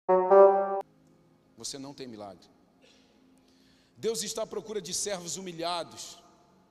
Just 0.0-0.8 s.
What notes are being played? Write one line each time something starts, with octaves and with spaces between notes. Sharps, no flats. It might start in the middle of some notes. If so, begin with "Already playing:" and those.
F#3
G3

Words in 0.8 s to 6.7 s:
Você não tem milagre. Deus está à procura de servos humilhados